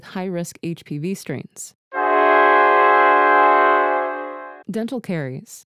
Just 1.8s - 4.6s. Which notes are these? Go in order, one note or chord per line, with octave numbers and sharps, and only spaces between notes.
D4 F#4 G#4 C5 E5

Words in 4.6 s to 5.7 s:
Dental caries.